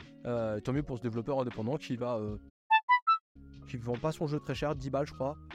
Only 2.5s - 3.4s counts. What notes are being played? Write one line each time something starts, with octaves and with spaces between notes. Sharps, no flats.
A5
B5
E6